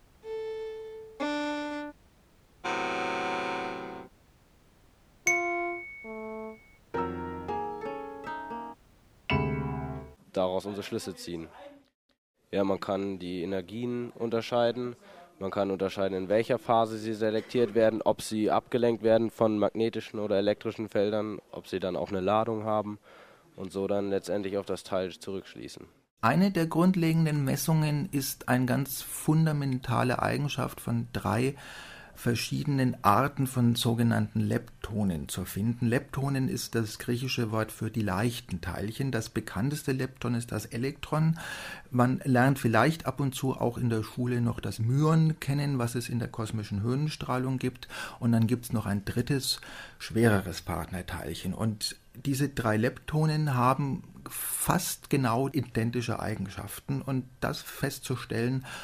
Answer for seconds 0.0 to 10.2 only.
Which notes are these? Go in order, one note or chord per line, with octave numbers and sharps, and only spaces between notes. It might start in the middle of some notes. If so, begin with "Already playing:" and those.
A4
D4
A2 C3 F#3 B3
F4 C#7
A3
F2 D#3 F#3 A#4 A#5 E6
A#3 G#4 G#5
C#4 A4
D#4 E5
A#3
D2 C3 G#3 B5 C#7 E7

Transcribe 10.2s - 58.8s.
daraus unsere Schlüsse ziehen. Ja, man kann die Energien unterscheiden man kann unterscheiden, in welcher Phase sie selektiert werden, ob sie abgelenkt werden von magnetischen oder elektrischen Feldern, ob sie dann auch eine Ladung haben und so dann letztendlich auf das Teil zurückschließen. Eine der grundlegenden Messungen ist eine ganz fundamentale Eigenschaft von drei verschiedenen Arten von sogenannten Leptonen zu finden. Leptonen ist das griechische Wort für die leichten Teilchen. Das bekannteste Lepton ist das Elektron. Man lernt vielleicht ab und zu auch in der Schule noch das Myon kennen, was es in der kosmischen Höhenstrahlung gibt. Und dann gibt es noch ein drittes, schwereres Partnerteilchen. Und diese drei Leptonen haben fast genau identische Eigenschaften und das festzustellen,